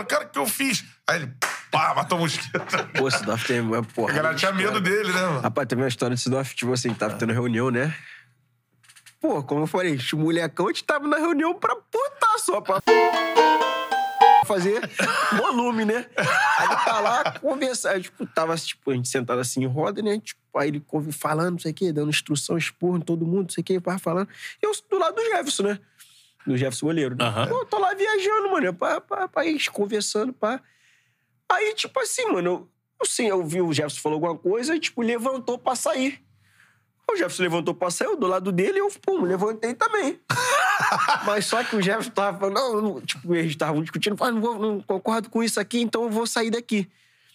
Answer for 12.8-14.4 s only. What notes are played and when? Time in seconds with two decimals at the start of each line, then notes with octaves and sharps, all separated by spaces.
12.87 F4 A4 A#4 F5
13.13 E4 C#6
13.36 D#4 G#4 A#4 B4
13.61 C5 E5
13.91 G5
14.21 A#4 G5 G#5 B5